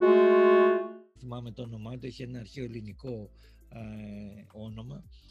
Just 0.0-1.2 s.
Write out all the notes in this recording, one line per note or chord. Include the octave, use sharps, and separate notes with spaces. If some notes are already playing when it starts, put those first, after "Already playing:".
G#3 A3 F4 F#4